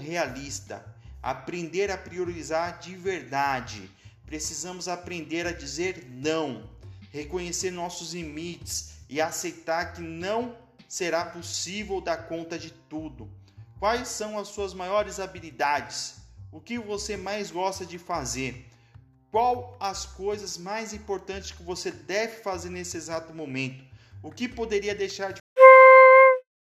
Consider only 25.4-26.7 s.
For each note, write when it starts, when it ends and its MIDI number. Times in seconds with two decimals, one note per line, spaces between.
25.58 26.28 72